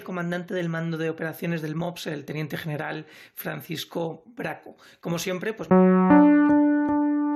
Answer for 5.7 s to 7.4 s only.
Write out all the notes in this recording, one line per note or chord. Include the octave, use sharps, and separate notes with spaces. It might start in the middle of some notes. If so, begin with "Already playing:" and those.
F#3
D4
D4
D4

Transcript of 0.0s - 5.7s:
comandante del mando de operaciones del MOPS, el teniente general Francisco Braco. Como siempre, pues